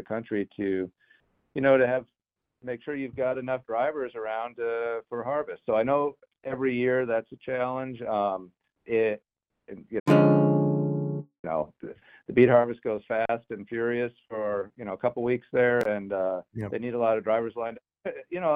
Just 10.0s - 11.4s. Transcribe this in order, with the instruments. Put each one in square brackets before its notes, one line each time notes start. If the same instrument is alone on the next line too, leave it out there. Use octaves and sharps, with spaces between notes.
[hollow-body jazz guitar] D3 F3 G#3 C#4